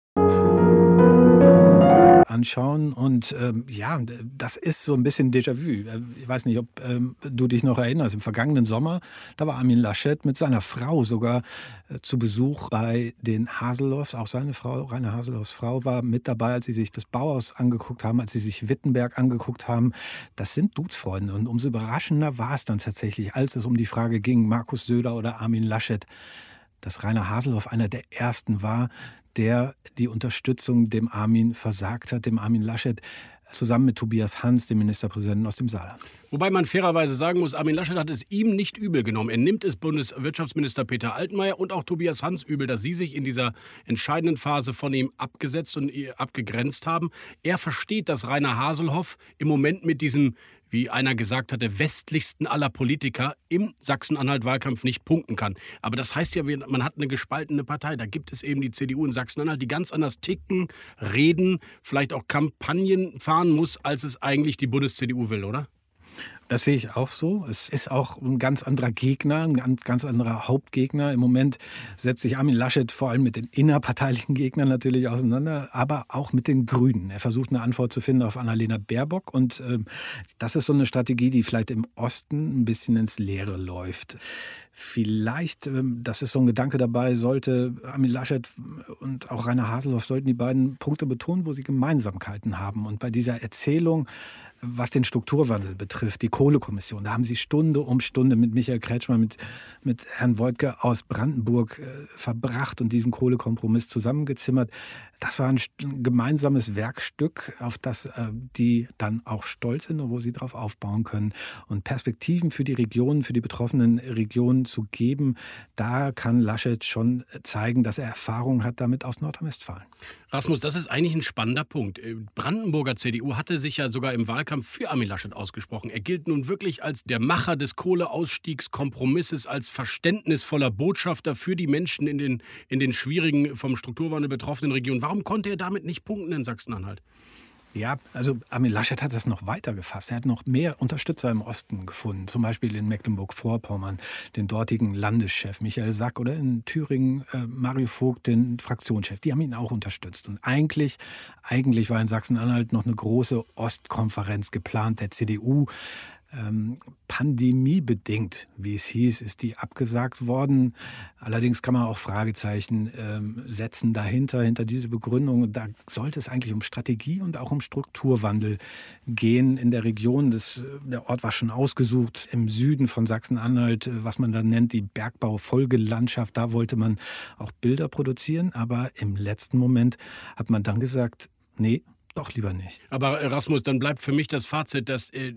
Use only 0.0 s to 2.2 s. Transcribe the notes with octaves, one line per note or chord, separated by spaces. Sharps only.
F#2 G#4
F3
A#3 A#4
F3
F#2 B3 B4
F3
C#4 C#5
G#1
F3 F5
F#5
F4 F5
F#5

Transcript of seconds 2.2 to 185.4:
anschauen. Und ähm, ja, das ist so ein bisschen Déjà-vu. Äh, ich weiß nicht, ob ähm, du dich noch erinnerst. Im vergangenen Sommer, war Armin Laschet mit seiner Frau sogar äh, zu Besuch bei den Haseloffs. Auch seine Frau, Rainer Haseloffs Frau, war mit dabei, als sie sich das Bauhaus angeguckt haben, als sie sich Wittenberg angeguckt haben. Das sind Dudesfreunde. Und umso überraschender war es dann tatsächlich, als es um die Frage ging, Markus Söder oder Armin Laschet, dass Rainer Haseloff einer der ersten war, der die Unterstützung dem Armin versagt hat, dem Armin Laschet zusammen mit Tobias Hans, dem Ministerpräsidenten aus dem Saarland. Wobei man fairerweise sagen muss, Armin Laschet hat es ihm nicht übel genommen. Er nimmt es Bundeswirtschaftsminister Peter Altmaier und auch Tobias Hans übel, dass sie sich in dieser entscheidenden Phase von ihm abgesetzt und abgegrenzt haben. Er versteht, dass Rainer Haselhoff im Moment mit diesem wie einer gesagt hat, der westlichsten aller Politiker im Sachsen-Anhalt-Wahlkampf nicht punkten kann. Aber das heißt ja, man hat eine gespaltene Partei. Da gibt es eben die CDU in Sachsen-Anhalt, die ganz anders ticken, reden, vielleicht auch Kampagnen fahren muss, als es eigentlich die Bundes-CDU will, oder? Das sehe ich auch so. Es ist auch ein ganz anderer Gegner, ein ganz, anderer Hauptgegner. Im Moment setzt sich Armin Laschet vor allem mit den innerparteilichen Gegnern natürlich auseinander, aber auch mit den Grünen. Er versucht eine Antwort zu finden auf Annalena Baerbock und äh, das ist so eine Strategie, die vielleicht im Osten ein bisschen ins Leere läuft. Vielleicht, ähm, das ist so ein Gedanke dabei, sollte Armin Laschet und auch Rainer Haselhoff sollten die beiden Punkte betonen, wo sie Gemeinsamkeiten haben. Und bei dieser Erzählung, was den Strukturwandel betrifft, die Kohlekommission. Da haben Sie Stunde um Stunde mit Michael Kretschmann, mit, mit Herrn Wojtke aus Brandenburg äh, verbracht und diesen Kohlekompromiss zusammengezimmert. Das war ein, ein gemeinsames Werkstück, auf das äh, die dann auch stolz sind und wo sie darauf aufbauen können. Und Perspektiven für die Regionen, für die betroffenen Regionen zu geben, da kann Laschet schon zeigen, dass er Erfahrung hat damit aus Nordrhein-Westfalen. Rasmus, das ist eigentlich ein spannender Punkt. Äh, Brandenburger CDU hatte sich ja sogar im Wahlkampf für Armin Laschet ausgesprochen. Er gilt nun wirklich als der Macher des Kohleausstiegskompromisses, als verständnisvoller Botschafter für die Menschen in den, in den schwierigen, vom Strukturwandel betroffenen Regionen. Warum konnte er damit nicht punkten in Sachsen-Anhalt? Ja, also Armin Laschet hat das noch weiter gefasst. Er hat noch mehr Unterstützer im Osten gefunden, zum Beispiel in Mecklenburg-Vorpommern, den dortigen Landeschef Michael Sack oder in Thüringen äh, Mario Vogt, den Fraktionschef. Die haben ihn auch unterstützt. Und eigentlich, eigentlich war in Sachsen-Anhalt noch eine große Ostkonferenz geplant der CDU ähm, pandemiebedingt, wie es hieß, ist die abgesagt worden. Allerdings kann man auch Fragezeichen ähm, setzen dahinter, hinter diese Begründung. Da sollte es eigentlich um Strategie und auch um Strukturwandel gehen in der Region. Das, der Ort war schon ausgesucht im Süden von Sachsen-Anhalt, was man dann nennt die Bergbaufolgelandschaft. Da wollte man auch Bilder produzieren, aber im letzten Moment hat man dann gesagt, nee, doch lieber nicht. Aber Erasmus, dann bleibt für mich das Fazit, dass äh,